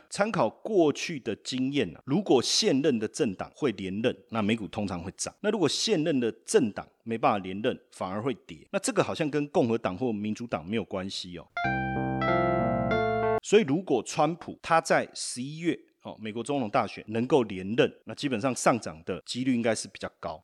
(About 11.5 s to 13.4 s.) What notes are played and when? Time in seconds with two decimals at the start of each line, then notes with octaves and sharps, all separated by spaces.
11.57 F5
11.64 C2 G5
11.96 C2
12.21 E5
12.28 F3 F5
12.59 A#2
12.91 A3 F5
13.23 A3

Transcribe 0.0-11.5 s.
参考过去的经验啊，如果现任的政党会连任，那美股通常会涨；那如果现任的政党没办法连任，反而会跌。那这个好像跟共和党或民主党没有关系哦。